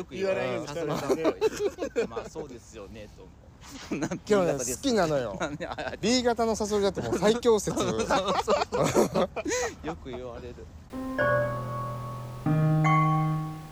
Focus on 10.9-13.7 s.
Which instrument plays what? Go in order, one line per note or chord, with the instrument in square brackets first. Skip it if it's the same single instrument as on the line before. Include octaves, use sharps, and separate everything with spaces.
[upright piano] C4
[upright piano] E1 C#6 [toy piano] C5 D5
[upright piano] D#3
[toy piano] F#5 G5 C#6